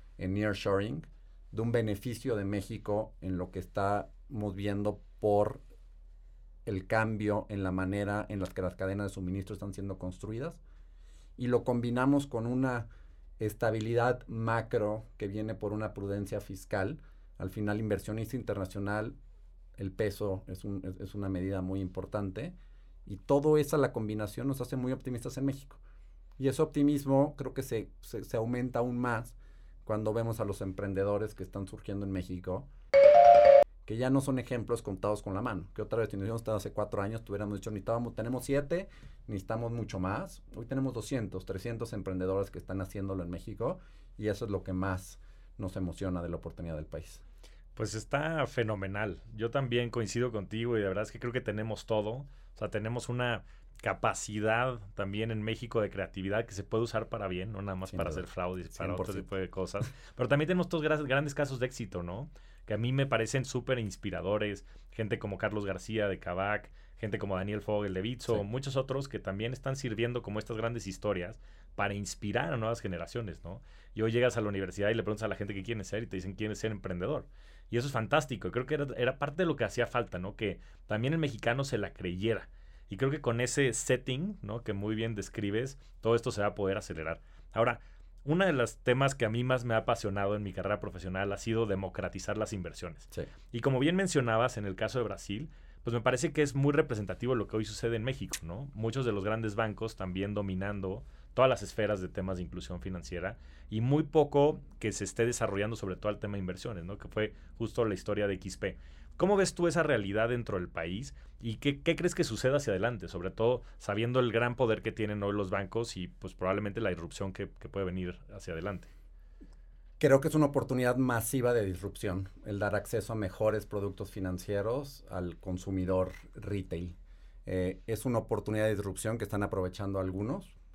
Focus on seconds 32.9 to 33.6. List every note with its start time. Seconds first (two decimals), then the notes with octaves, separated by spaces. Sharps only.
32.94 C#5
33.04 D5
33.14 F5
33.25 F5
33.35 D5
33.45 C#5